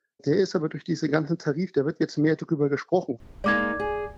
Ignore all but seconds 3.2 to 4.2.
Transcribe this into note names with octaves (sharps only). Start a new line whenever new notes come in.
G#3 A#3 D#4 D5 D6 G#6
G#4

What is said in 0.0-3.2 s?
der ist aber durch diese ganzen Tarif, der wird jetzt mehr darüber gesprochen.